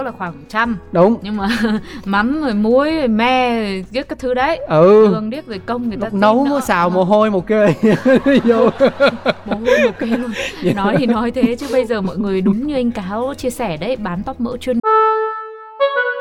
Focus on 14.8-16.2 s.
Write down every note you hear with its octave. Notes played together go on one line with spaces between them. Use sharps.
A4
C#5
B4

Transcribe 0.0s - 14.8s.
mỡ là khoảng trăm. Đúng. Nhưng mà mắm rồi muối rồi me rồi cái các thứ đấy. Ừ. Đường điếc rồi công người ta lúc nấu nữa. xào Ờ. mồ hôi một kê vô. Mồ hôi một cây luôn. Nói thì nói thế chứ bây giờ mọi người đúng như anh cáo chia sẻ đấy bán tóc mỡ chuyên